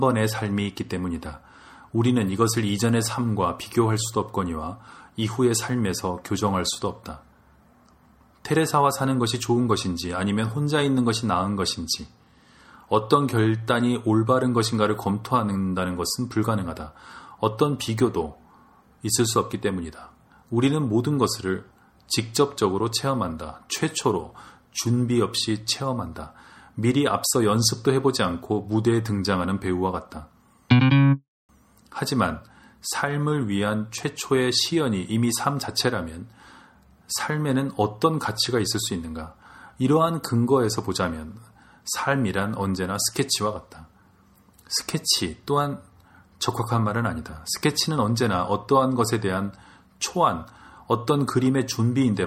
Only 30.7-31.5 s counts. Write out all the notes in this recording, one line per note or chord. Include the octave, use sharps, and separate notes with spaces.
B2
C3
C#3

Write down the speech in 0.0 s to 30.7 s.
번의 삶이 있기 때문이다. 우리는 이것을 이전의 삶과 비교할 수도 없거니와 이후의 삶에서 교정할 수도 없다. 테레사와 사는 것이 좋은 것인지 아니면 혼자 있는 것이 나은 것인지 어떤 결단이 올바른 것인가를 검토한다는 것은 불가능하다. 어떤 비교도 있을 수 없기 때문이다. 우리는 모든 것을 직접적으로 체험한다. 최초로 준비 없이 체험한다. 미리 앞서 연습도 해보지 않고 무대에 등장하는 배우와 같다.